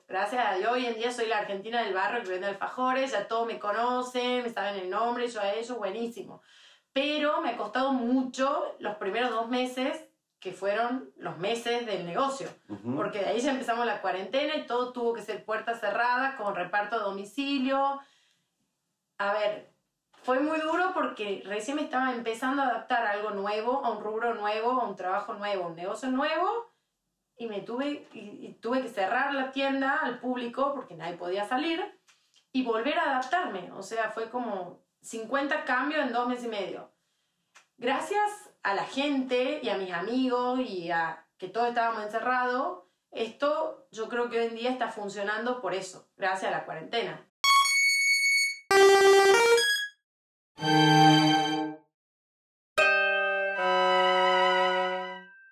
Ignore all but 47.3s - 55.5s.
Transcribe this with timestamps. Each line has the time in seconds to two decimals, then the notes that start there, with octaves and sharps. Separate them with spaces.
47.44 C#6
47.65 C#7
48.71 G4
49.34 A#4
49.57 G#6
50.60 D#3 A4 G5 G6
52.78 G3 D#5 G6 E7
53.58 F#3 B5